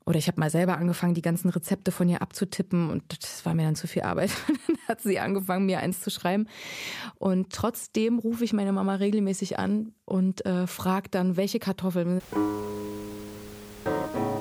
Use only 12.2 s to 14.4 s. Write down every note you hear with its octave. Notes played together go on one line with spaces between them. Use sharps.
G#2 B4
F2 D3 F#3 D#4
A2 C#3 B3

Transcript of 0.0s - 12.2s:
Oder ich habe mal selber angefangen, die ganzen Rezepte von ihr abzutippen und das war mir dann zu viel Arbeit. dann hat sie angefangen, mir eins zu schreiben. Und trotzdem rufe ich meine Mama regelmäßig an und äh, frage dann, welche Kartoffeln, sind